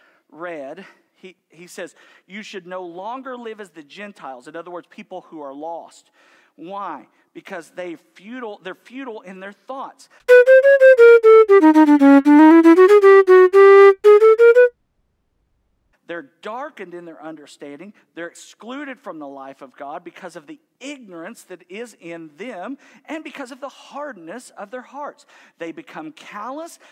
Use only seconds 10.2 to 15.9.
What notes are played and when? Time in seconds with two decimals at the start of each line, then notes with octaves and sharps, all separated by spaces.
10.29 B4
10.47 C5
10.63 C#5
10.80 C5
10.98 A#4
11.23 A4
11.49 G4
11.61 D#4
11.74 D#4
11.86 D4
12.00 C#4
12.26 D4
12.39 D#4
12.51 E4
12.64 E4
12.77 F#4
12.89 G#4
13.02 G4
13.28 F#4
13.53 G4
14.05 G#4
14.21 A4
14.39 A#4
14.55 B4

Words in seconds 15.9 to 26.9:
They're darkened in their understanding. They're excluded from the life of God because of the ignorance that is in them and because of the hardness of their hearts. They become callous.